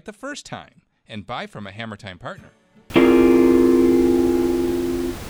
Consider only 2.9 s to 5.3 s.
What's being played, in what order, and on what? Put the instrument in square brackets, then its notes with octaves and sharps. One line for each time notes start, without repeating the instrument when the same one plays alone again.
[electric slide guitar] C4 E4 F4 G#4 A#4 D5